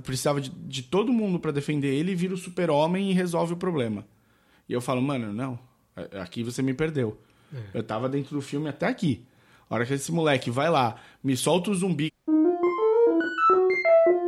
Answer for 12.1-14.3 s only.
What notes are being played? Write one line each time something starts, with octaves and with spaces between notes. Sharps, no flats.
D#4
F4
C6
A4
A#4
E4
F#6
E6
F#4
C7
E5
F4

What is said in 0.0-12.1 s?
precisava de, de todo mundo para defender ele, vira o super-homem e resolve o problema. E eu falo, mano, não, aqui você me perdeu. Eu tava dentro do filme até aqui. A hora que esse moleque vai lá, me solta o zumbi